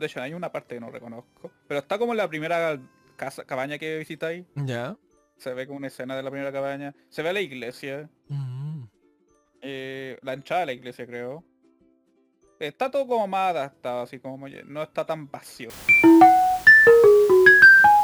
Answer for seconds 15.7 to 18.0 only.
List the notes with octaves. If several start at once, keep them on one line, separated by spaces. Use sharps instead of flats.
D7
E4
F#5
A6
A#4
G#4
F#4
G#6
G6
G#5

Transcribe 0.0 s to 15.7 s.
de hecho, hay una parte que no reconozco. Pero está como en la primera casa, cabaña que visitáis. Ya. Se ve como una escena de la primera cabaña. Se ve la iglesia. Mm. Eh, la entrada de la iglesia, creo. Está todo como más adaptado, así como no está tan vacío,